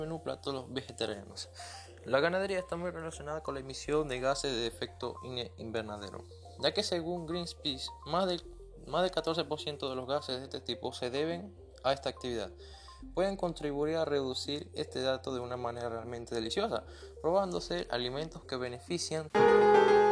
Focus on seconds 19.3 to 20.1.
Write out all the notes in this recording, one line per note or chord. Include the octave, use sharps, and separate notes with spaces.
B2 G#3 G#4 A#4
G#4
G#4
G4 A4
G#4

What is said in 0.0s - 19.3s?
menú platos vegetarianos. La ganadería está muy relacionada con la emisión de gases de efecto invernadero, ya que según Greenpeace, más del, más del 14% de los gases de este tipo se deben a esta actividad pueden contribuir a reducir este dato de una manera realmente deliciosa, probándose alimentos que benefician